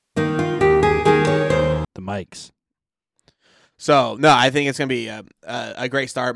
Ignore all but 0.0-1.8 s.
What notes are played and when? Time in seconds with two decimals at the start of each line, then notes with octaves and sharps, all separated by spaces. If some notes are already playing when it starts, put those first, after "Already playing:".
0.16 D#3 A#3 D#4
0.39 F4
0.61 D#2 G4
0.83 G#4
1.05 D#3 A#3 G#4
1.27 C#5
1.50 D#2 C5